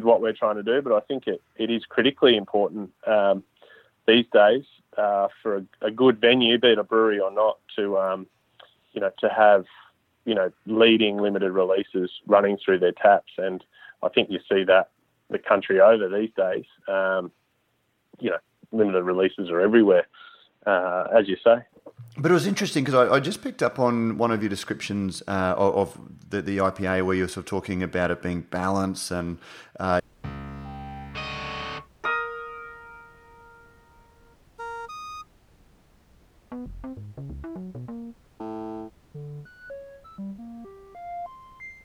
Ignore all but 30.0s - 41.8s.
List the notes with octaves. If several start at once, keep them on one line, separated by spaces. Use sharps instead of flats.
C#2
G5
D3 D#5 C#6
A#4 D#6
A#4
D#6
B3
F1
C4
G#2
C#3
C#2
E4
F#3
B2
A#3
A2
D3
F#6
C#5
E6
G3
A#3
G4
F5
C6
C7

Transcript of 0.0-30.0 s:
what we're trying to do, but I think it, it is critically important um, these days uh, for a, a, good venue, be it a brewery or not, to um, you know to have you know leading limited releases running through their taps, and I think you see that the country over these days. Um, you know, limited releases are everywhere, uh, as you say. But it was interesting because I, I, just picked up on one of your descriptions uh, of, the, the, IPA where you're sort of talking about it being balance and uh,